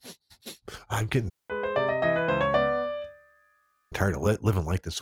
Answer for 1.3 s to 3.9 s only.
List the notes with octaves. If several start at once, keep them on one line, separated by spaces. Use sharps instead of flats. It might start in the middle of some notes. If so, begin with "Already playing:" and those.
G#3 B4
C5
C3 D5
D#5
E3 D#5
B4
C#2 C5
C#5
B3 D5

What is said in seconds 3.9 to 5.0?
tired of li- living like this